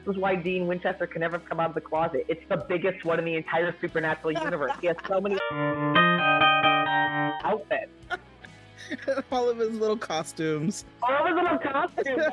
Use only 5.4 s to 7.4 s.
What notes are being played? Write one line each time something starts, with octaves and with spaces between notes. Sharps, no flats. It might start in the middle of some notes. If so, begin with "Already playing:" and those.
Already playing: A#4 D5
D3
D3
F3 C5 D#5
D3 D#5 G5
D3 D#5 G5
D3 D#5 G5
D3 G5 A#5
D3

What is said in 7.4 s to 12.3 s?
outfits. All of his little costumes. All of his little costumes.